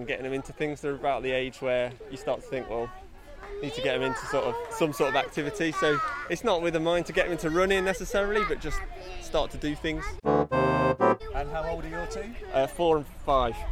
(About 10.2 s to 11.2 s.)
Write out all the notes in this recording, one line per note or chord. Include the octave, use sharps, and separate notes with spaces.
D2 D3 E3 A3
D#2 C3 C5
A2 F#3 B3 C4 G4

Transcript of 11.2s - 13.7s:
And how old are your two? Uh, four and five.